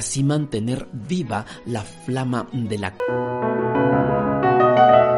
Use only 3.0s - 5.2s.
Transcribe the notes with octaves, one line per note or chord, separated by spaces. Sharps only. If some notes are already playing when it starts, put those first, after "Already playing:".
Already playing: B4
B2
B2
A3
B2
C#3 B4
C#2
G#3
C#3
B2 F#4
B2 D#5
A3 F#5
D#5
B2 E5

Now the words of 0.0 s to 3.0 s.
así mantener viva la flama de la